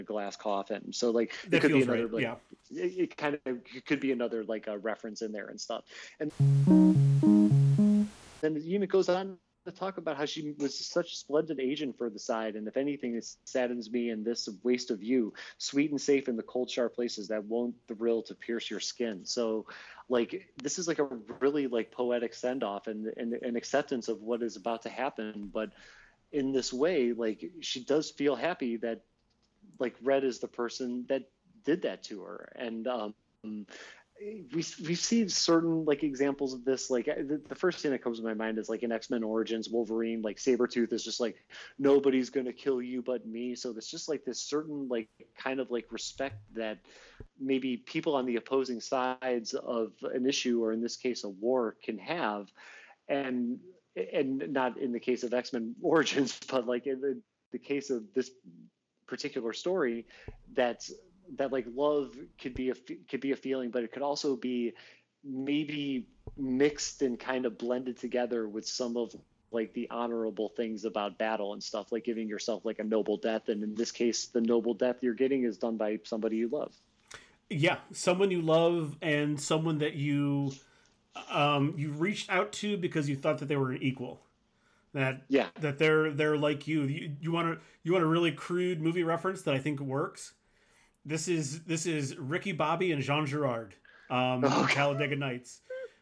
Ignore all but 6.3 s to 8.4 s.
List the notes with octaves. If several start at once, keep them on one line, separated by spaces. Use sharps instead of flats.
C#3
F#3 D#4
C#3
G#3 D#4
C#3
G#3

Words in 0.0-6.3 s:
glass coffin. So like that it could be another right. like yeah. it, it, kind of it could be another like a reference in there and stuff. And